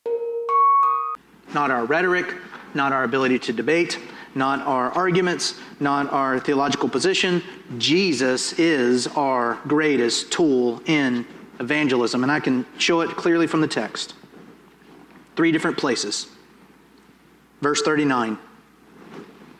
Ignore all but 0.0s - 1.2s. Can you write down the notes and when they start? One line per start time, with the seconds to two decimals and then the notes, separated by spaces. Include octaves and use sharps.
0.06 A#4
0.49 C#6
0.83 D#6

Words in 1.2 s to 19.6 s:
Not our rhetoric, not our ability to debate, not our arguments, not our theological position. Jesus is our greatest tool in evangelism. And I can show it clearly from the text three different places. Verse 39